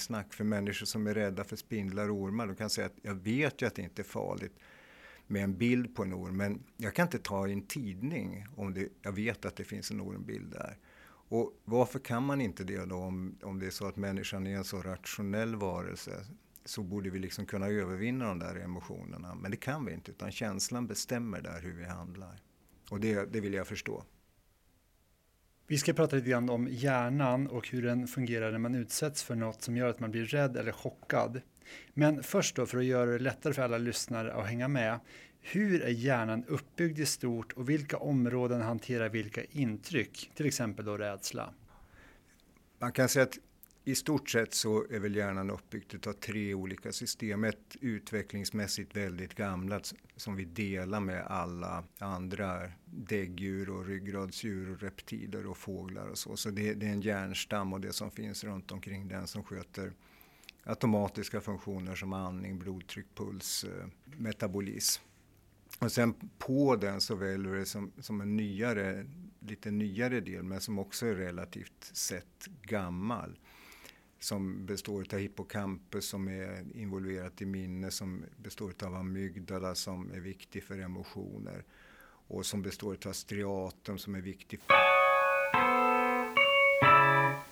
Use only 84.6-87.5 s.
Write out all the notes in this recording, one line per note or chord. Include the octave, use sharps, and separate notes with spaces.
C#5 D#5 F#5 G#5 A5
B3 A4 C5
C#5
C#3 E4 D5 B5 E6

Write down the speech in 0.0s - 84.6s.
snack. För människor som är rädda för spindlar och ormar, de kan säga att jag vet ju att det inte är farligt med en bild på en orm, men jag kan inte ta i en tidning om det, jag vet att det finns en ormbild där. Och varför kan man inte det då om, om det är så att människan är en så rationell varelse? Så borde vi liksom kunna övervinna de där emotionerna. Men det kan vi inte, utan känslan bestämmer där hur vi handlar. Och det, det vill jag förstå. Vi ska prata lite grann om hjärnan och hur den fungerar när man utsätts för något som gör att man blir rädd eller chockad. Men först då, för att göra det lättare för alla lyssnare att hänga med. Hur är hjärnan uppbyggd i stort och vilka områden hanterar vilka intryck? Till exempel då rädsla. Man kan säga att i stort sett så är väl hjärnan uppbyggd av tre olika system. Ett utvecklingsmässigt väldigt gammalt som vi delar med alla andra däggdjur och ryggradsdjur och reptiler och fåglar och så. Så det, det är en hjärnstam och det som finns runt omkring den som sköter automatiska funktioner som andning, blodtryck, puls, eh, metabolism. Och sen på den så väljer det som, som en nyare, lite nyare del men som också är relativt sett gammal som består av hippocampus som är involverat i minne, som består av amygdala som är viktig för emotioner och som består av striatum som är viktig